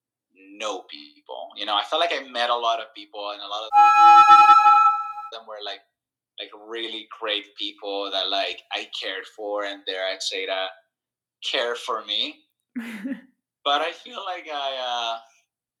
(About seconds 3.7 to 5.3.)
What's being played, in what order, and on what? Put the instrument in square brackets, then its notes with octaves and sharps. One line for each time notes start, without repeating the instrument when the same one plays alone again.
[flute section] G#5 E6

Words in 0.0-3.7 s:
know people. You know, I felt like I met a lot of people and a lot of